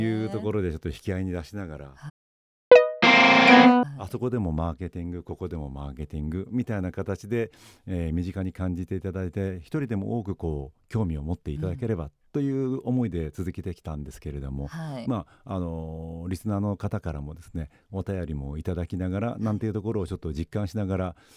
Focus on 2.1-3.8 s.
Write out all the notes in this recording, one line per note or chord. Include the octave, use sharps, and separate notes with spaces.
B4 D#5
A#3 C4
B3 G#6 A#6 D7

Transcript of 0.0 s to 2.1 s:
いうところでちょっと引き合いに出しながら、はい、